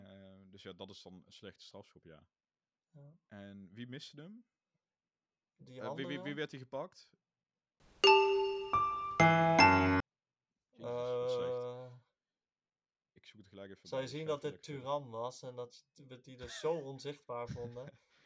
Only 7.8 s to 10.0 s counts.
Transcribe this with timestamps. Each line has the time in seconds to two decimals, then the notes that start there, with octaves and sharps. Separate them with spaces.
8.04 G4 A5
8.73 D6
9.20 E3 C7
9.59 F#2 A5 C7